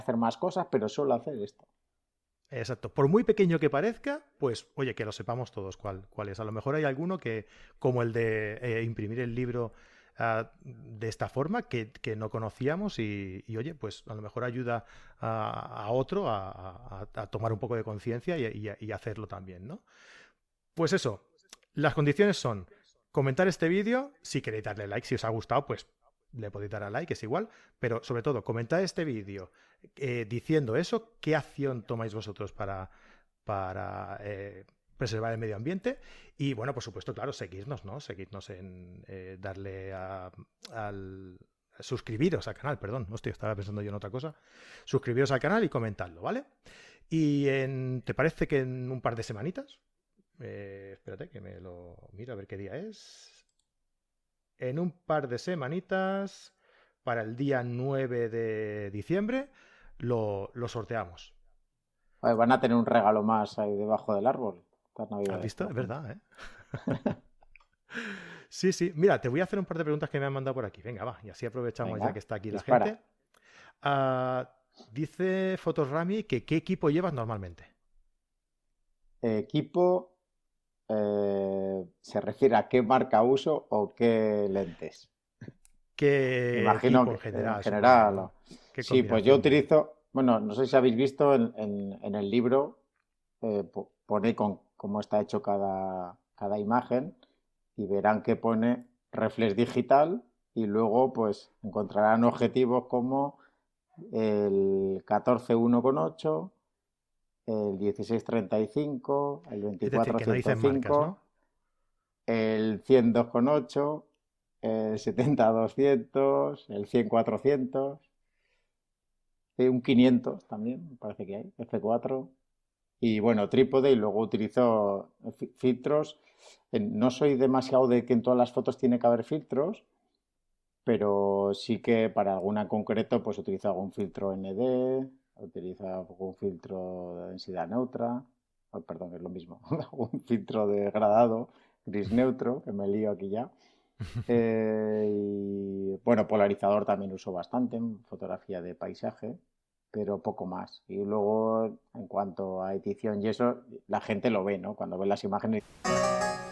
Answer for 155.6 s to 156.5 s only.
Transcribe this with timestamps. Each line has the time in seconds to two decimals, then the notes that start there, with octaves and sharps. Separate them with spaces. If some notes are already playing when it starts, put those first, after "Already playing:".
155.85 B2 F#3 B3 F#4
155.96 F#4
156.03 G4
156.21 G#4